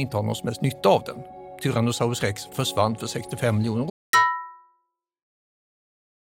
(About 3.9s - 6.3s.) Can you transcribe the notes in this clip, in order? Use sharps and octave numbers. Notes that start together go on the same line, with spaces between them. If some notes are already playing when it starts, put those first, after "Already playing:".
B5 E6 A#6